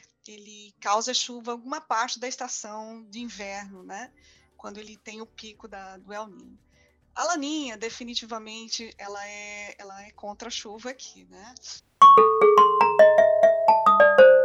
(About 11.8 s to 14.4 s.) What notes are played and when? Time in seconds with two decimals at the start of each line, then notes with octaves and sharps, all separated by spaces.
12.02 C#6
12.18 A4
12.42 G#4
12.58 C6
12.81 A#5
12.99 D#5
13.18 E5
13.43 E5
13.68 A5
13.86 D#6
14.00 D5
14.18 C5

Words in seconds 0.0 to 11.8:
ele causa chuva alguma parte da estação de inverno, né? Quando ele tem o pico da, do El Ninho. A laninha, definitivamente, ela é, ela é contra a chuva aqui, né?